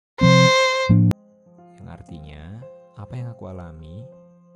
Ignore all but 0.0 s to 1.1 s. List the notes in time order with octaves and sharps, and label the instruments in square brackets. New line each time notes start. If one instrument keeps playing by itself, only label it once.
[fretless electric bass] C3 F3 C4 [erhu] C5
[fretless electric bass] A2 F3 A#3 D4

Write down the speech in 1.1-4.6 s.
Yang artinya, apa yang aku alami